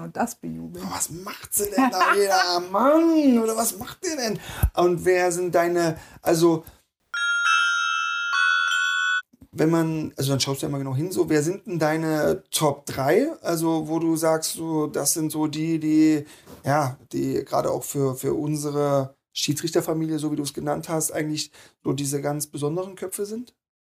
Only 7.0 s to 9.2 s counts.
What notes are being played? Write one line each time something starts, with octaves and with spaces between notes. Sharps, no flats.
F6 G#6
E6 F6 G6 G#6 E7
G6
C#6 F#6
F#6 G7